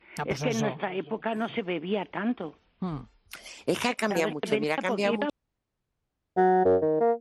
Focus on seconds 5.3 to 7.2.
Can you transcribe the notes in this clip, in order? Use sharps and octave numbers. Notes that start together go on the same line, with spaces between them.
F#3
F#2
D#3
A#3